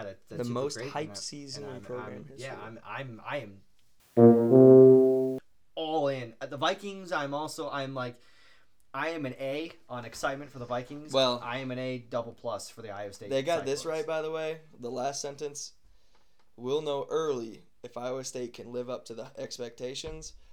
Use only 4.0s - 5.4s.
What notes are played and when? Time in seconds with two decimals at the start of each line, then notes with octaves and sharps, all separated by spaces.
4.17 A#2
4.51 C3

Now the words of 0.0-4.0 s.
That, that's The most hyped and I- season and in program I'm-. Yeah, I'm I'm I am